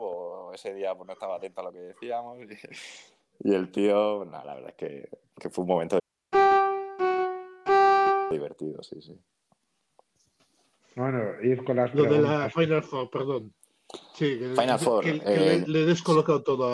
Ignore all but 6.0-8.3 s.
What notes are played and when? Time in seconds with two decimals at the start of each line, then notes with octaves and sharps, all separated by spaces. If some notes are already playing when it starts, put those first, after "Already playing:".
6.34 G4
7.01 F#4
7.68 G4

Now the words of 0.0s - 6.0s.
o ese día pues, no estaba atento a lo que decíamos. Y, el tío, no, la verdad es que, que, fue un momento